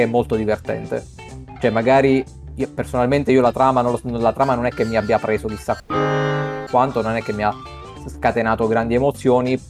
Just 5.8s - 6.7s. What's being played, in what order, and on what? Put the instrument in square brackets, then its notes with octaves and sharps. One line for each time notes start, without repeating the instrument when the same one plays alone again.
[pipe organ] D3 [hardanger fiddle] C4 [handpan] D#4 G#4 [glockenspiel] D#6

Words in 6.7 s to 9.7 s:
quanto, non è che mi ha scatenato grandi emozioni,